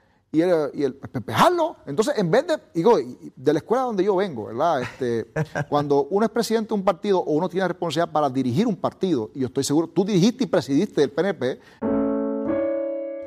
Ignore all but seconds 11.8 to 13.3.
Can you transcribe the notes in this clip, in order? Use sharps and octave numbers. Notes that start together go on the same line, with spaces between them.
A3 C#4
D4 E4 C#5